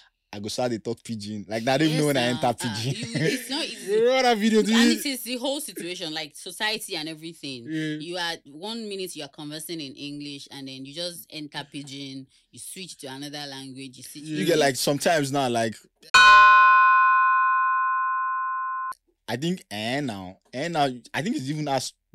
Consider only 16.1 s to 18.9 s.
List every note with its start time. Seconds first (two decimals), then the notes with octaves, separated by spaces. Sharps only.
16.14 C6 E6 F#6 D#7